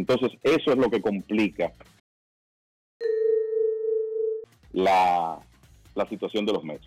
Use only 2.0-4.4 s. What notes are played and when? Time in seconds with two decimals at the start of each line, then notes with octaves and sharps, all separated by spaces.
3.01 A4 A#4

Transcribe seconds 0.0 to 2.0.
Entonces, eso es lo que complica